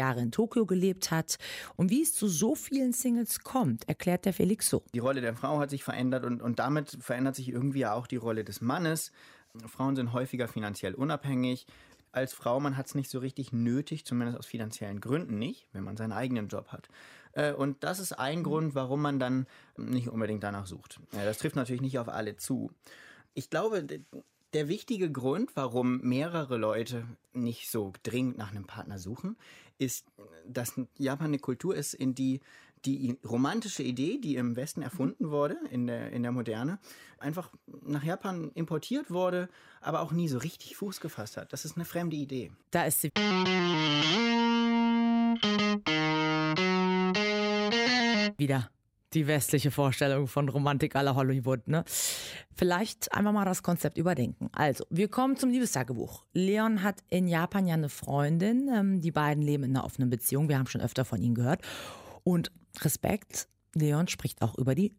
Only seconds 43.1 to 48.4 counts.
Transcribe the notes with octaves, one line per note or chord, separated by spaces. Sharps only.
G#3
F#3
F#3
F3
D#3
D3
D#3
A#3
G#3
G#3
D#3
F#3
G#3
A#3
B3
A#3
G#3